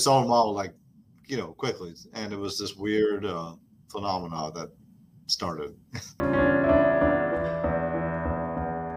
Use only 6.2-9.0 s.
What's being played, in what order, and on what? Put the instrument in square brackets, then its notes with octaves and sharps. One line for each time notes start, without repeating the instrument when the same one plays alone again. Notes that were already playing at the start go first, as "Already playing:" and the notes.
Already playing: [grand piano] E2 C#3 G3 C#4 D4 F4
C#4
E2 D4
E4
E2 D4
E2 D4
E3
E2
E3
E2
E2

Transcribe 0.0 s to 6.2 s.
sold them all like you know, quickly. And it was this weird uh, phenomena that started.